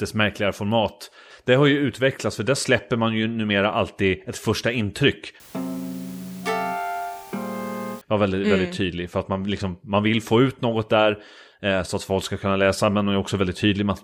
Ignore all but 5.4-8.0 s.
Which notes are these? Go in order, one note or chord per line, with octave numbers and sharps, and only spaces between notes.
F#2 C3
G4 A4 E5 F5
A#2 G3 A3 G#4 C5